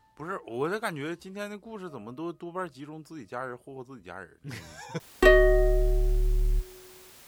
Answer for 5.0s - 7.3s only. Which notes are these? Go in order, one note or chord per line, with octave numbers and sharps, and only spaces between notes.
D1 F#4 D#5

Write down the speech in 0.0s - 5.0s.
不是，我就感觉今天的故事怎么都多半集中自己家人霍霍自己家人。